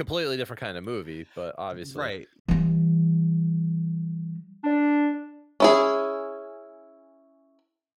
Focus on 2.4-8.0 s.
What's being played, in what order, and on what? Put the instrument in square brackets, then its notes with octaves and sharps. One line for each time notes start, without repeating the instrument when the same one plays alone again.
[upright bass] E3 G3
[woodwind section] D4
[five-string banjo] C#4 E4 G#4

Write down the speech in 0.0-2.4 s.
completely different kind of movie, but obviously, Right.